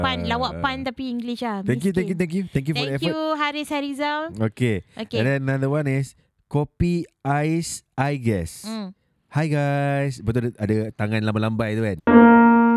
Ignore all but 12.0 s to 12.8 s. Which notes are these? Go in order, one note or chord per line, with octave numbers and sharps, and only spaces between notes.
A#3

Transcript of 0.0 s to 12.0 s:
pan, lawak pan tapi English lah. Thank you, thank you, thank you. Thank you for the Thank effort. you, Haris Harizal. Okay. Okay. And then another one is Kopi Ice I guess. Hmm. Hi guys. Betul ada, ada tangan lambai-lambai tu kan?